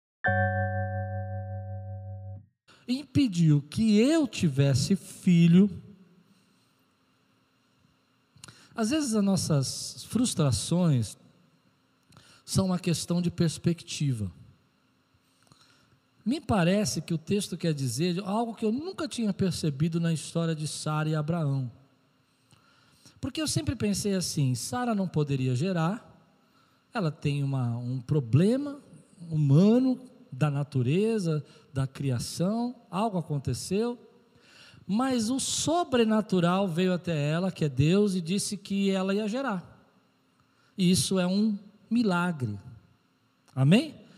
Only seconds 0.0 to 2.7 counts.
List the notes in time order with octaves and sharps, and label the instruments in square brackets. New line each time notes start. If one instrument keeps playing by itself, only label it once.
[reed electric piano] G2 C#5 F#5 G6 A6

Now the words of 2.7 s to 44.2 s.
impediu que eu tivesse filho, às vezes as nossas frustrações são uma questão de perspectiva. Me parece que o texto quer dizer algo que eu nunca tinha percebido na história de Sara e Abraão. Porque eu sempre pensei assim: Sara não poderia gerar, ela tem uma, um problema humano da natureza, da criação, algo aconteceu, mas o sobrenatural veio até ela, que é Deus, e disse que ela ia gerar. E isso é um milagre. Amém?